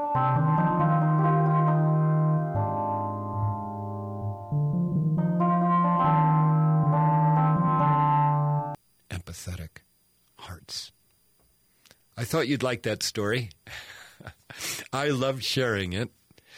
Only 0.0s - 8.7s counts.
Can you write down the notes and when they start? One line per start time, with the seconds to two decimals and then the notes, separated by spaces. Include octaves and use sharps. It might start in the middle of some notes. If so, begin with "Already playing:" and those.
Already playing: D4
0.15 C3 C4
0.36 D#3 D4
0.58 F3 D#4
0.71 F3
0.79 D#3 F4
1.01 D#4
1.18 G4
1.23 F4
1.46 F4
1.67 D#4
2.54 G#2 D4
3.42 G#2
4.52 D3
4.73 F3
4.92 F3
4.96 D#3
5.17 F3 D#4
5.40 F4
5.61 F4
5.84 D4
5.99 C4
6.04 D#3 D4
6.83 D3
6.92 D#3 D4
7.36 C4
7.56 F3
7.68 D#3
7.79 D3 D4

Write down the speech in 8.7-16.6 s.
empathetic hearts. I thought you'd like that story. I love sharing it.